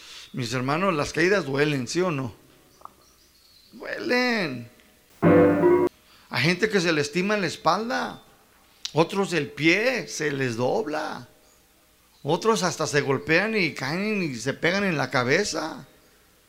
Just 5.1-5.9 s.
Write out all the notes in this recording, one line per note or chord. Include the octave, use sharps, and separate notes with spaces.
G2 F3 B3 D4
F4
G4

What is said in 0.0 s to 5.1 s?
mis hermanos, las caídas duelen, ¿sí o no? Duelen.